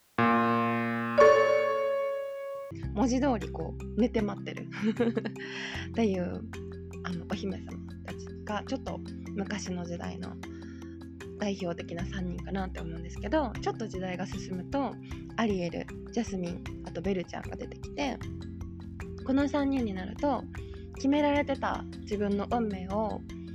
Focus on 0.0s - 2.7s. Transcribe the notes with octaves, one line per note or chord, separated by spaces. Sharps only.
A#2
A4 C#5 D5 C#6